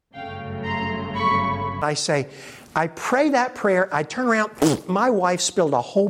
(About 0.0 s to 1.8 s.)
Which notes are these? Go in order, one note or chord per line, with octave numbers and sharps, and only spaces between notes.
G1 F#2 C#3 F#3 A3 F5 G5
A#5 C6
B5 C#6